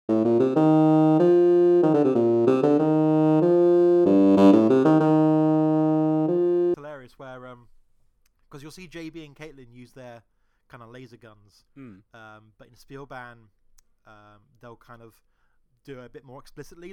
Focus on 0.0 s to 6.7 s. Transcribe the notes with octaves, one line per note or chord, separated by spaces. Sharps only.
A2
A#2
C3
D#3
F3
D#3
D3
C3
A#2
C3
D3
D#3
F3
G2
G2
A2
C3
D#3
D#3
F3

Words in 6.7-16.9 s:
hilarious, where um, because you'll see JB and Caitlin use their kind of laser guns, Hmm. um, but in Spielban, um, they'll kind of do it a bit more explicitly.